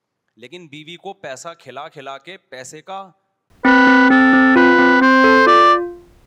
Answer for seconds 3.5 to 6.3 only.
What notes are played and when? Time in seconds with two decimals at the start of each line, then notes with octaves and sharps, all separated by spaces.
3.65 C4 B4
3.87 C4
4.10 C4 A4
4.33 C4
4.56 F4 B4
4.79 C4
5.01 C4 C5
5.24 A4
5.47 F4 D5